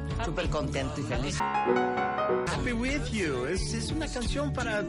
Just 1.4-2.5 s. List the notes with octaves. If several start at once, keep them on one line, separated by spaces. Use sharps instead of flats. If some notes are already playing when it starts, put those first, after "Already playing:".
Already playing: C#2 A#5
G#5
B2 F#3 B3
F#5
C#2 F#5
D#5
B2 F#3 B3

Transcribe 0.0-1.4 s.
súper contento y feliz.